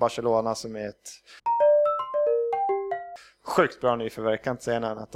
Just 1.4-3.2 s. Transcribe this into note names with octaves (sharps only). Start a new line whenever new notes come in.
A#5
D5
E6
C6
D5
A#4
G5
G4
F5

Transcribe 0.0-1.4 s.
Barcelona som är ett